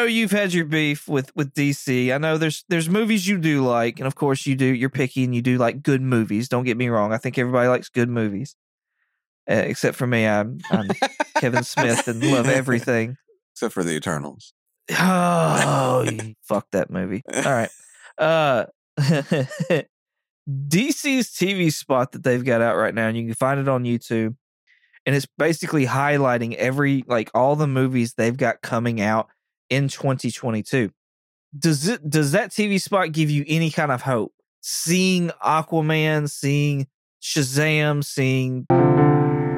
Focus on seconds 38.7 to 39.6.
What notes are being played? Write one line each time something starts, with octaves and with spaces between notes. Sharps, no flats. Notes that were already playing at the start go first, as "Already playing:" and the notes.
Already playing: C3 F3 G5
D3
D3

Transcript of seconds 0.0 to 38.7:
you've had your beef with with DC. I know there's there's movies you do like, and of course you do. You're picky and you do like good movies. Don't get me wrong. I think everybody likes good movies, uh, except for me. I'm I'm Kevin Smith and love everything. Except for the Eternals. Oh, fuck that movie. All right. Uh DC's TV spot that they've got out right now, and you can find it on YouTube. And it's basically highlighting every like all the movies they've got coming out in 2022. Does it does that TV spot give you any kind of hope? Seeing Aquaman, seeing Shazam, seeing,